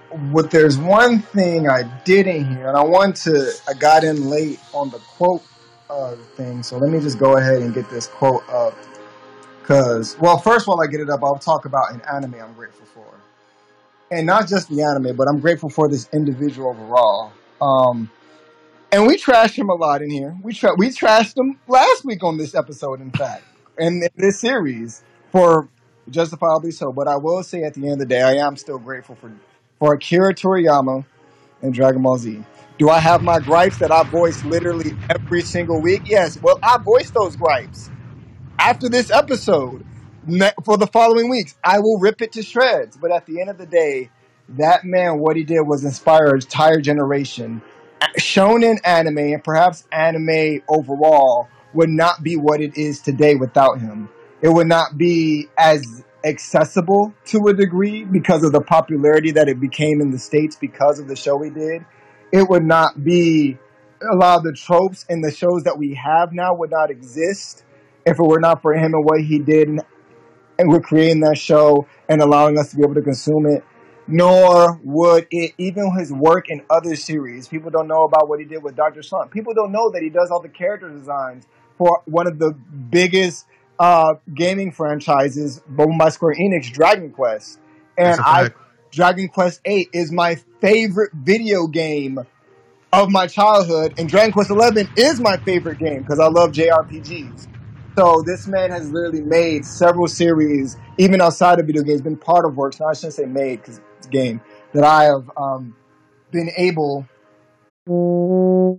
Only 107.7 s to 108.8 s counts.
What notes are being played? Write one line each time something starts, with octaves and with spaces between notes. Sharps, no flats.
F3
F#3